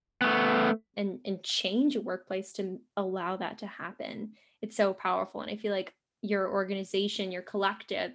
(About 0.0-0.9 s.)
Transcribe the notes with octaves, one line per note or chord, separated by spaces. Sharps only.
A3 B3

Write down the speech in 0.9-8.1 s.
and and change a workplace to allow that to happen. It's so powerful and I feel like your organization, your collective